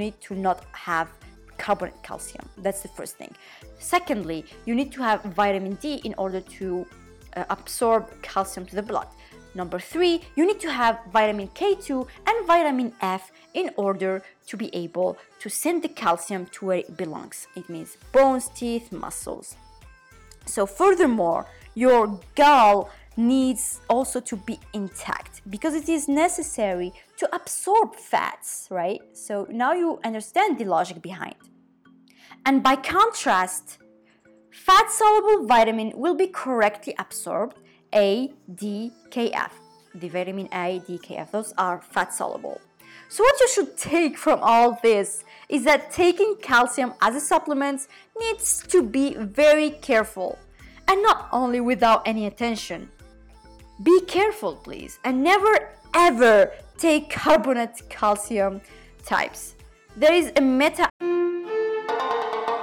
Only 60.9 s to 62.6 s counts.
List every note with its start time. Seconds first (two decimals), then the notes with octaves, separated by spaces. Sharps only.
61.01 F4
61.45 A4
61.89 A#3 D4
62.00 C4
62.11 A#3
62.22 A3
62.33 A3
62.48 A#3